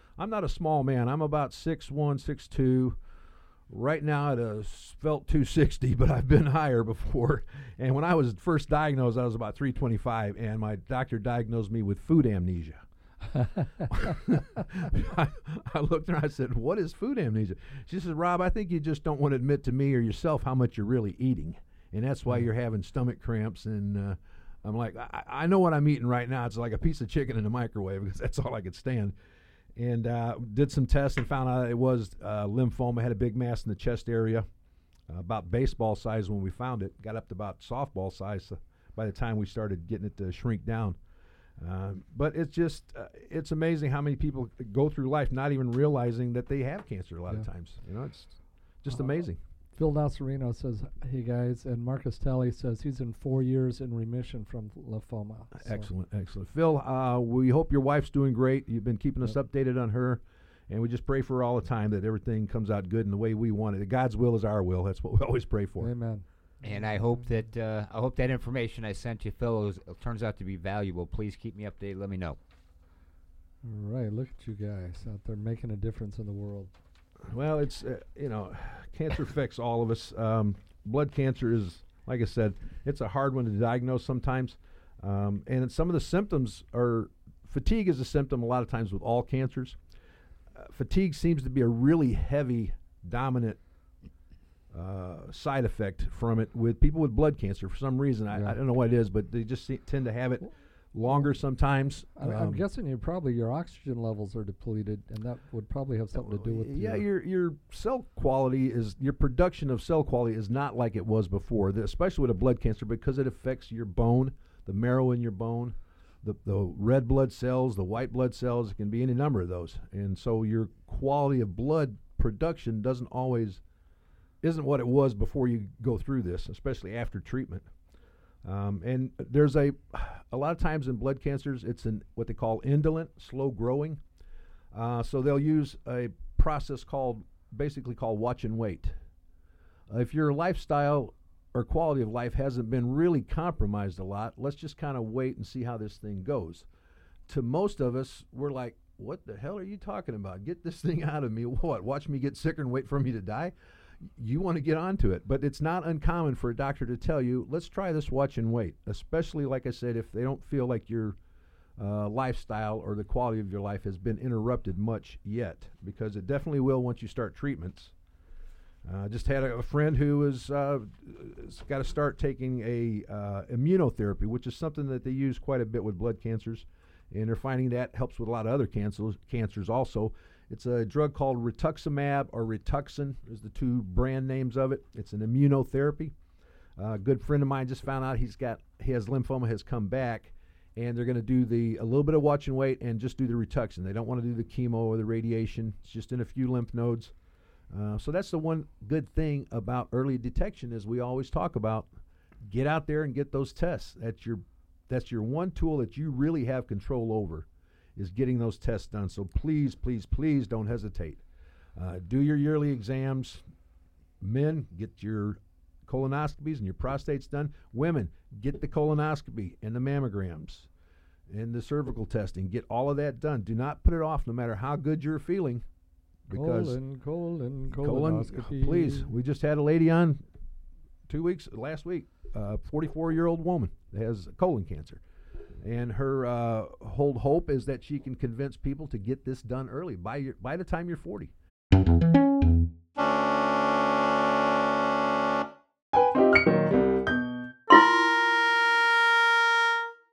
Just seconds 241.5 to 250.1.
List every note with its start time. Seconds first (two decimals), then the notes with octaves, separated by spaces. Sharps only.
241.72 F#2
241.86 E2
242.01 E3
242.14 C#4
242.42 E2
242.97 D2 C#4 D4
245.93 B4 G5 G#5
246.15 C4 D#4 F4 G4 E5
246.33 F6 C#7
246.46 A#2 D#3 F#3
246.71 C2 G3
247.07 B2 G6
247.70 E4 F4 A#4 C6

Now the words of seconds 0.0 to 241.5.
I'm not a small man. I'm about six one, six two. Right now at a felt 260, but I've been higher before. And when I was first diagnosed, I was about 325, and my doctor diagnosed me with food amnesia. I, I looked at her. And I said, "What is food amnesia?" She said, "Rob, I think you just don't want to admit to me or yourself how much you're really eating, and that's why you're having stomach cramps." And uh, I'm like, I, "I know what I'm eating right now. It's like a piece of chicken in the microwave because that's all I could stand." And uh, did some tests and found out it was uh, lymphoma. Had a big mass in the chest area, uh, about baseball size when we found it. Got up to about softball size uh, by the time we started getting it to shrink down. Um, but it's just uh, it's amazing how many people go through life not even realizing that they have cancer a lot of times you know it's just Uh, amazing Phil Nasarino says, "Hey guys," and Marcus Talley says he's in four years in remission from lymphoma. So- excellent excellent phil uh, we hope your wife's doing great you've been keeping us updated on her and we just pray for her all the time that everything comes out good in the way we want it god's will is our will that's what we always pray for Amen. And I hope that uh, I hope that information I sent you, Phil, is, turns out to be valuable. Please keep me updated. Let me know. All right, look at you guys out there making a difference in the world. Well, it's uh, you know, cancer affects all of us. Um, blood cancer is, like I said, it's a hard one to diagnose sometimes, um, and some of the symptoms are fatigue is a symptom a lot of times with all cancers. Uh, fatigue seems to be a really heavy, dominant uh, side effect from it with people with blood cancer for some reason. I, Yeah. I don't know what it is, but they just se- tend to have it longer sometimes. I, I'm Um, guessing you probably your oxygen levels are depleted, and that would probably have something to do with yeah your, your your cell quality is your production of cell quality is not like it was before especially with a blood cancer because it affects your bone the marrow in your bone the, the red blood cells the white blood cells it can be any number of those and so your quality of blood production doesn't always isn't what it was before you go through this especially after treatment um, and there's a a lot of times in blood cancers it's an what they call indolent slow growing uh, so they'll use a process called basically called watch and wait. Uh, if your lifestyle or quality of life hasn't been really compromised a lot, let's just kind of wait and see how this thing goes. To most of us, we're like, what the hell are you talking about? Get this thing out of me. What? Watch me get sicker and wait for me to die? You want to get onto it. But it's not uncommon for a doctor to tell you, let's try this watch and wait, especially, like I said, if they don't feel like you're uh, lifestyle or the quality of your life has been interrupted much yet, because it definitely will once you start treatments. I uh, just had a, a friend who has uh, got to start taking a uh, immunotherapy, which is something that they use quite a bit with blood cancers, and they're finding that helps with a lot of other cancers. Cancers also. It's a drug called rituximab or Rituxan is the two brand names of it. It's an immunotherapy. A good friend of mine just found out he's got his lymphoma has come back, and they're going to do the a little bit of watch and wait and just do the Rituxan. They don't want to do the chemo or the radiation. It's just in a few lymph nodes. Uh, so that's the one good thing about early detection is we always talk about get out there and get those tests. That's your that's your one tool that you really have control over is getting those tests done. So please, please, please don't hesitate. Uh, do your yearly exams. Men, get your colonoscopies and your prostates done. Women, get the colonoscopy and the mammograms and the cervical testing. Get all of that done. Do not put it off no matter how good you're feeling. Because colon, colon, colon, please, we just had a lady on two weeks last week, a 44 year old woman that has colon cancer. And her uh, whole hope is that she can convince people to get this done early by your, by the time you're 40.